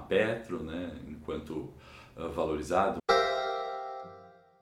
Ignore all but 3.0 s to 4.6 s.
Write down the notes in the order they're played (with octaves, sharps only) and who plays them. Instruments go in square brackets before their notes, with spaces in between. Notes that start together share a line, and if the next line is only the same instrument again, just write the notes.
[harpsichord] G4 A#4 C5 E5 F5 G5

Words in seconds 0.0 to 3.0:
Petro, né? Enquanto uh, valorizado,